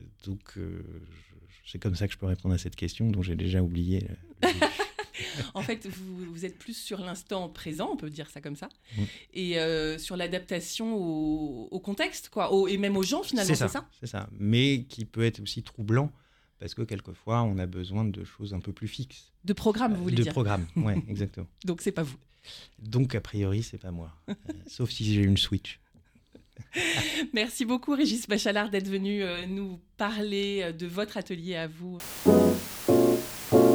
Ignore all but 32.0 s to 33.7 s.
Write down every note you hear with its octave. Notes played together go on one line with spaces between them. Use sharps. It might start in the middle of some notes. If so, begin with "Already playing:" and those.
F#2 F3 G#3 B3
B2 A3 C#4 F4
B2 A3 C#4 F4